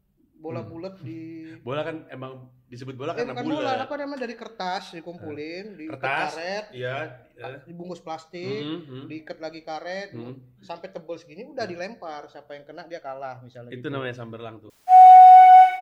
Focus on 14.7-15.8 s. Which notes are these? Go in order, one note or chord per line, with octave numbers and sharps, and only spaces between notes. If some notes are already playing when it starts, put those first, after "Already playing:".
F#5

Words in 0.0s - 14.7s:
bola Hmm. bulat di Bola kan emang disebut bola Eh, karena bukan bola, apa namanya dari kertas dikumpulin, di Kertas, karet, iya. ya. dibungkus plastik, Hmm, hmm. diikat lagi karet, Hmm. sampai tebal segini udah dilempar. Siapa yang kena dia kalah misalnya. Itu gitu. namanya samberlang tuh.